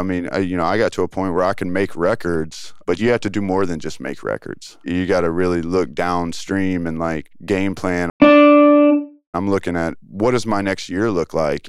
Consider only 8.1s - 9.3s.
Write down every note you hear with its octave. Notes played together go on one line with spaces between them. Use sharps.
D4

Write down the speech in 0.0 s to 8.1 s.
I mean, I, you know, I got to a point where I can make records, but you have to do more than just make records. You got to really look downstream and like game plan.